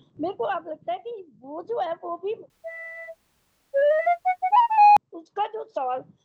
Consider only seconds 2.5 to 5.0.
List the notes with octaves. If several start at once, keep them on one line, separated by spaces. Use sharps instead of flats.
E5
C#5
D5
D#5
E5
F5
F#5
F#5
G#5
B5
A#5
A5
G#5